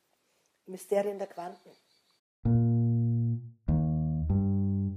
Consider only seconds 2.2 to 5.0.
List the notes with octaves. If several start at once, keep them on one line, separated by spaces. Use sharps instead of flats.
A#2
D#2
G2